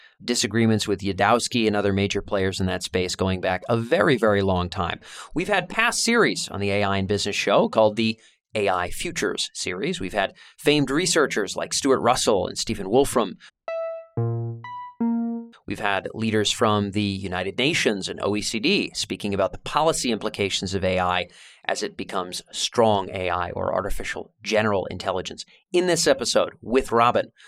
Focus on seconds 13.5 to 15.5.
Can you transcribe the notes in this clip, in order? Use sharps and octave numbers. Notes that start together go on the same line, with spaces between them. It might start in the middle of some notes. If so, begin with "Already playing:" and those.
E5
A#2
B5
A#3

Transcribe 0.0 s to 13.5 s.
disagreements with Yudkowsky and other major players in that space going back a very, very long time. We've had past series on the AI and Business show called the AI Futures series. We've had famed researchers like Stuart Russell and Stephen Wolfram.